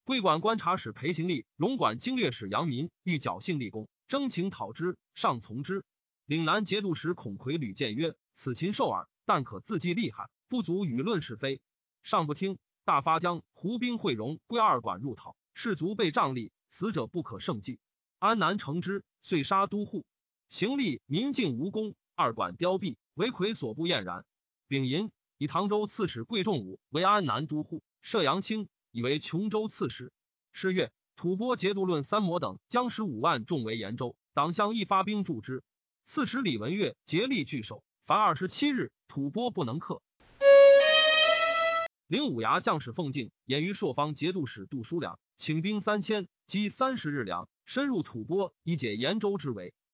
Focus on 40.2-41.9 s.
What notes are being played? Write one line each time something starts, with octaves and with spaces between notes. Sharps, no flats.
C#5
D#5
E5